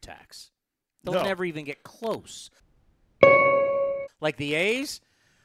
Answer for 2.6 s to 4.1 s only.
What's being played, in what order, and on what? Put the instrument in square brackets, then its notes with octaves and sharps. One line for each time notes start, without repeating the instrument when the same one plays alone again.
[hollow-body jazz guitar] C#5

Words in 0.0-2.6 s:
tax. They'll No. never even get close.